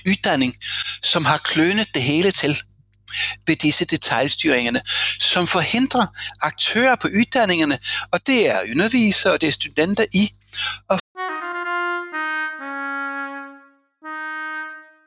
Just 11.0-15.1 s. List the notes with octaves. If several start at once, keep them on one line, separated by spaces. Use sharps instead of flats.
F#4
D#4
F4
F4
F4
D#4
C#4
D#4